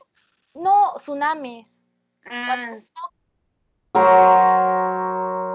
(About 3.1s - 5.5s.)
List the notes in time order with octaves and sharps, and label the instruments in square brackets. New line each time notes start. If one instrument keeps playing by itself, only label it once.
[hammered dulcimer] F#3 A#4 C5 C#5